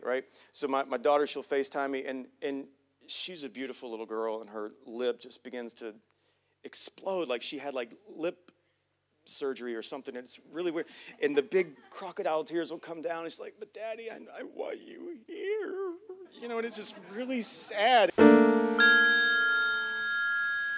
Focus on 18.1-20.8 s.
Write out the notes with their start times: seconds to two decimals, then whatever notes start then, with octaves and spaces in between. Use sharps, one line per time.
18.18 A3 A#3 D4
18.79 F6 G#6